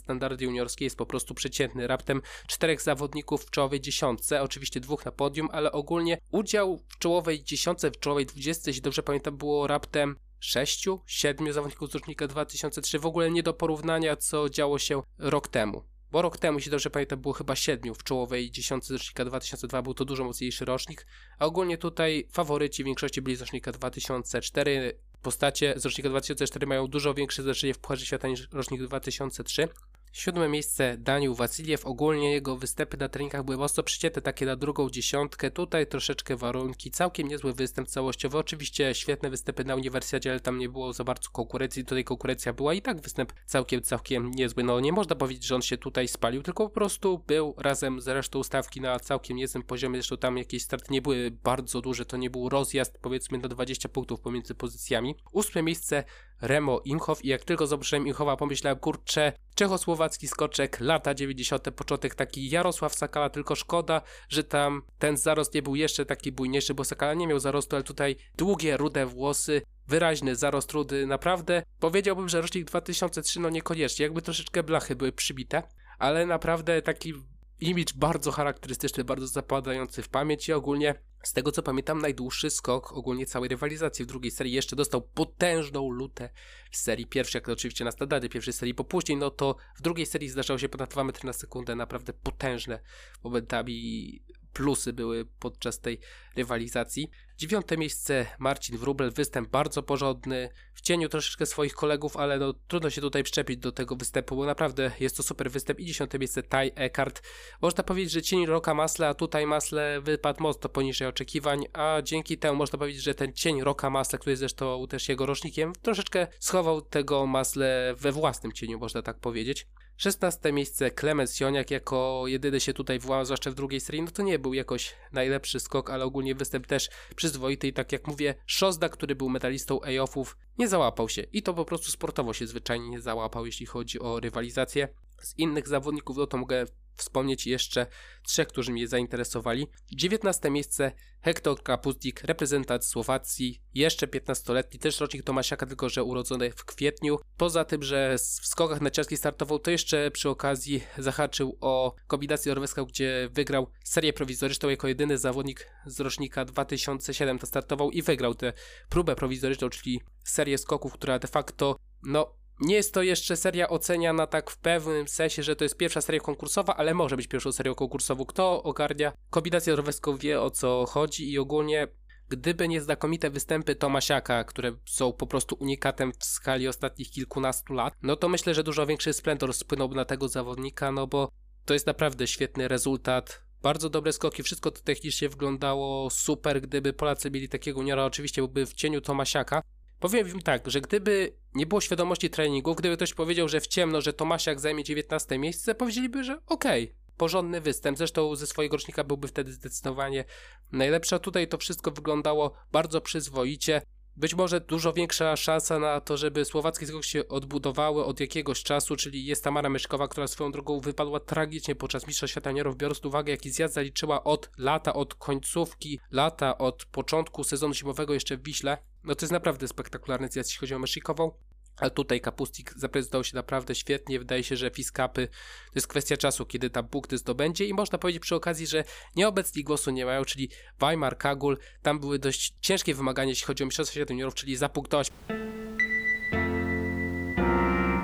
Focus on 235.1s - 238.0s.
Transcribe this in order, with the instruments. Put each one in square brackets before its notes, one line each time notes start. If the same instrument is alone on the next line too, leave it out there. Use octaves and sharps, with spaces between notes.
[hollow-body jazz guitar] A3
[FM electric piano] B6
[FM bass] F2 [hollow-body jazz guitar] A3
[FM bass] C2 [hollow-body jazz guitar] F#2 B3 F4 [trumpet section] C4 D4 A#4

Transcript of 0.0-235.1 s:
standardy juniorskie, jest po prostu przeciętny. Raptem czterech zawodników w czołowej dziesiątce, oczywiście dwóch na podium, ale ogólnie udział w czołowej dziesiątce, w czołowej dwudziestce, jeśli dobrze pamiętam, było raptem sześciu, siedmiu zawodników z rocznika 2003, w ogóle nie do porównania, co działo się rok temu. Bo rok temu, jeśli dobrze pamiętam, było chyba siedmiu w czołowej dziesiątce rocznika 2002, był to dużo mocniejszy rocznik, a ogólnie tutaj faworyci w większości byli z rocznika 2004. Postacie z rocznika 2004 mają dużo większe znaczenie w Pucharze Świata niż rocznik 2003. Siódme miejsce Daniel Wasiliew. Ogólnie jego występy na treningach były mocno przycięte, takie na drugą dziesiątkę. Tutaj troszeczkę warunki. Całkiem niezły występ całościowy. Oczywiście świetne występy na uniwersjadzie, ale tam nie było za bardzo konkurencji. Tutaj konkurencja była i tak występ całkiem, całkiem niezły. No nie można powiedzieć, że on się tutaj spalił, tylko po prostu był razem z resztą stawki na całkiem niezłym poziomie. Zresztą tam jakieś starty nie były bardzo duże. To nie był rozjazd powiedzmy na 20 punktów pomiędzy pozycjami. Ósme miejsce Remo Imhoff i jak tylko zobaczyłem Imhowa pomyślałem, kurczę, czechosłowacki skoczek, lata 90. początek taki Jarosław Sakala, tylko szkoda, że tam ten zarost nie był jeszcze taki bujniejszy, bo Sakala nie miał zarostu, ale tutaj długie, rude włosy, wyraźny zarost rudy, naprawdę powiedziałbym, że rocznik 2003 no niekoniecznie, jakby troszeczkę blachy były przybite, ale naprawdę taki imidż bardzo charakterystyczny, bardzo zapadający w pamięć i ogólnie z tego co pamiętam, najdłuższy skok ogólnie całej rywalizacji w drugiej serii jeszcze dostał potężną lutę w serii pierwszej, jak to oczywiście na standardy pierwszej serii, po później, no to w drugiej serii zdarzało się ponad 2 metry na sekundę, naprawdę potężne momentami plusy były podczas tej rywalizacji. Dziewiąte miejsce Marcin Wrubel, występ bardzo porządny, w cieniu troszeczkę swoich kolegów, ale no trudno się tutaj przyczepić do tego występu, bo naprawdę jest to super występ. I dziesiąte miejsce Ty Eckhart. Można powiedzieć, że cień Roka Masle, a tutaj Masle wypadł mocno poniżej oczekiwań, a dzięki temu można powiedzieć, że ten cień Roka Masle, który jest zresztą też jego rocznikiem, troszeczkę schował tego Masle we własnym cieniu, można tak powiedzieć. 16 miejsce Klemens Joniak jako jedyny się tutaj włamał, zwłaszcza w drugiej serii, no to nie był jakoś najlepszy skok, ale ogólnie występ też przyzwoity i tak jak mówię, Szozda, który był medalistą A-offów, nie załapał się i to po prostu sportowo się zwyczajnie nie załapał, jeśli chodzi o rywalizację. Z innych zawodników, no to mogę wspomnieć jeszcze trzech, którzy mnie zainteresowali. 19 miejsce Hektor Kapustik, reprezentant Słowacji, jeszcze 15-letni, też rocznik Tomasiaka, tylko że urodzony w kwietniu. Poza tym, że w skokach narciarskich startował, to jeszcze przy okazji zahaczył o kombinację norweską, gdzie wygrał serię prowizoryczną jako jedyny zawodnik z rocznika 2007 to startował i wygrał tę próbę prowizoryczną, czyli serię skoków, która de facto no nie jest to jeszcze seria oceniana tak w pewnym sensie, że to jest pierwsza seria konkursowa, ale może być pierwszą serią konkursową. Kto ogarnia kombinację norweską wie o co chodzi i ogólnie gdyby nie znakomite występy Tomasiaka, które są po prostu unikatem w skali ostatnich kilkunastu lat, no to myślę, że dużo większy splendor spłynąłby na tego zawodnika, no bo to jest naprawdę świetny rezultat. Bardzo dobre skoki, wszystko to technicznie wyglądało super, gdyby Polacy mieli takiego juniora, oczywiście byłby w cieniu Tomasiaka, Powiem im tak, że gdyby nie było świadomości treningu, gdyby ktoś powiedział, że w ciemno, że Tomasiak zajmie 19 miejsce, powiedzieliby, że okej, okay, porządny występ. Zresztą ze swojego rocznika byłby wtedy zdecydowanie najlepszy. A tutaj to wszystko wyglądało bardzo przyzwoicie. Być może dużo większa szansa na to, żeby słowackie skok się odbudowały od jakiegoś czasu, czyli jest Tamara Myszkowa, która swoją drogą wypadła tragicznie podczas Mistrzostw Świata Juniorów, biorąc pod uwagę jaki zjazd zaliczyła od lata, od końcówki lata, od początku sezonu zimowego jeszcze w Wiśle. No to jest naprawdę spektakularny zjazd, jeśli chodzi o Myszykową. A tutaj Kapustik zaprezentował się naprawdę świetnie. Wydaje się, że Fiskapy to jest kwestia czasu, kiedy ta punkty zdobędzie i można powiedzieć przy okazji, że nieobecni głosu nie mają, czyli Weimar, Kagul, tam były dość ciężkie wymagania, jeśli chodzi o Mistrzostwa Świata Juniorów, czyli zapunktować